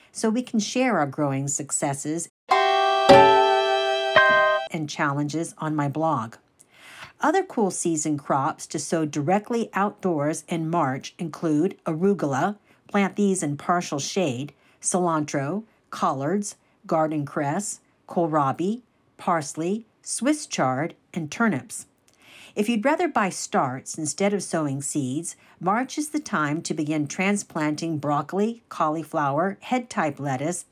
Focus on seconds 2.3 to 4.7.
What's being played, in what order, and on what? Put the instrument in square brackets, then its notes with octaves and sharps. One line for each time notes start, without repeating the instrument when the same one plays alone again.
[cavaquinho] F#4 G4 C6 [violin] E5 G5
[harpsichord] C#4 [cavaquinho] G4 A4
[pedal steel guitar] D#5 C6 G6